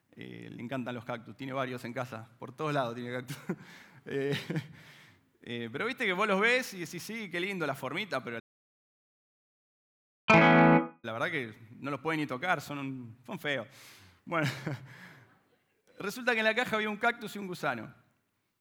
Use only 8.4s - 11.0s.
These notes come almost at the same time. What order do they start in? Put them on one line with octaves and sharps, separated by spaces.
A3 E3 C#4 B3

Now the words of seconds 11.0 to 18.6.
la verdad que no los pueden ni tocar, son, son feos. Bueno, Resulta que en la caja había un cactus y un gusano.